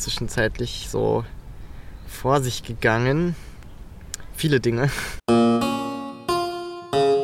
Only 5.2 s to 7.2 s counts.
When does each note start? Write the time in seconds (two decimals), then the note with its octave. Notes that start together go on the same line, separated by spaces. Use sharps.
5.29 A#2
5.62 C#4
6.29 F4
6.93 C#3